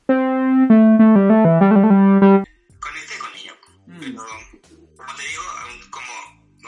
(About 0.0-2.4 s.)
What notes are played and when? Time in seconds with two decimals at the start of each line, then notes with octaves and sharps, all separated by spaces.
0.09 C4
0.70 A3
0.99 A3
1.16 G3
1.30 A3
1.45 E3
1.61 G3
1.71 A3
1.76 G3
1.83 A3
1.90 G3
2.22 G3